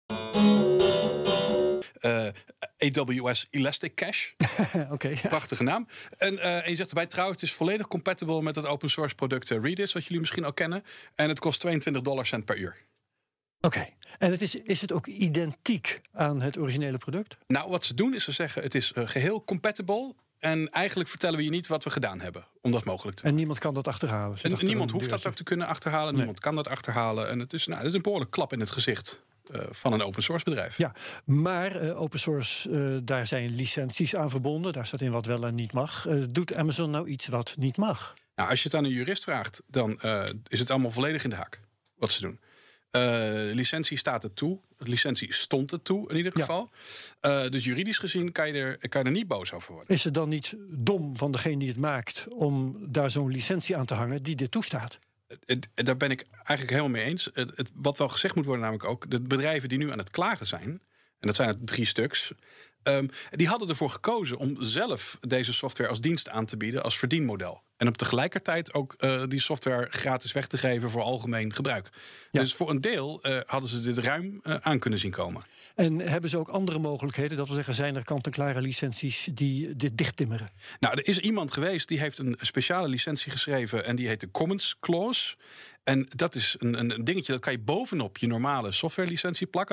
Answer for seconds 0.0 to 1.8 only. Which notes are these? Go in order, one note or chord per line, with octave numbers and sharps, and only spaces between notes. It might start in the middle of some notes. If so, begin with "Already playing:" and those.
A2
E3 G#3 C#4
D2
C3 E3 G3 C4
D2
C3 E3 G3 C4
D2